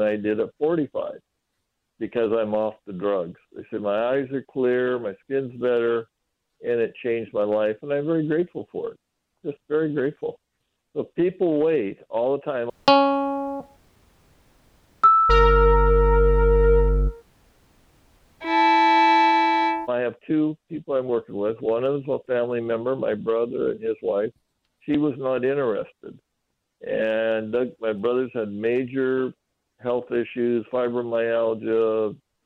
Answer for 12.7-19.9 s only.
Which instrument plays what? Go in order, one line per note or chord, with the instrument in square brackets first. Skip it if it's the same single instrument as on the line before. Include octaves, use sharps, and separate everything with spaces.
[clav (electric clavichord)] C#4
[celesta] E6
[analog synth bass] G1 [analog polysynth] A#4
[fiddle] E4 A5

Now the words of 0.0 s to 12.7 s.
I did at 45 because I'm off the drugs. They say my eyes are clear, my skin's better, and it changed my life, and I'm very grateful for it. Just very grateful. So people wait all the time.